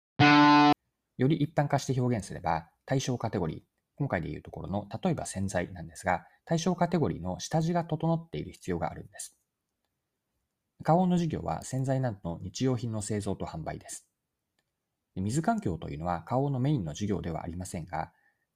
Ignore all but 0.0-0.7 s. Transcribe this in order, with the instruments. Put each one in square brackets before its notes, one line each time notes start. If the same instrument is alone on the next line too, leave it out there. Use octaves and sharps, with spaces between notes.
[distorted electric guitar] D3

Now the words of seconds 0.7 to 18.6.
より一般化して表現すれば、対象カテゴリー、今回でいうところの、例えば洗剤なんですが、対象カテゴリーの下地が整っている必要があるんです。花王の事業は洗剤などの日用品の製造と販売です。水環境というのは花王のメインの事業ではありませんが、